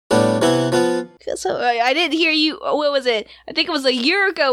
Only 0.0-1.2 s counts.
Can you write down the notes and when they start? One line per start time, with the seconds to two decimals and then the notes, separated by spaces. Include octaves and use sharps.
0.11 A2 G3 B3 D4
0.42 C3 E3 B3 E4
0.72 F3 B3 F4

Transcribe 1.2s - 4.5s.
so I, didn't hear you. What was it? I think it was a year ago.